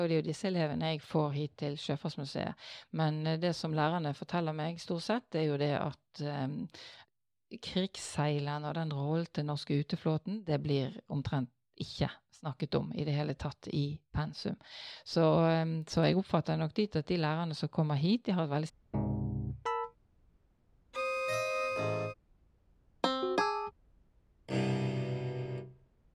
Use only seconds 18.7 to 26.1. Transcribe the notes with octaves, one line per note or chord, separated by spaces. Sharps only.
C#2 G#2 C3
A#4 A5 B5 E6
C5 D#6
D#5 E5
A1 G#2
C4
F#4
G#4 A5 D6 E6
C2 G2 B2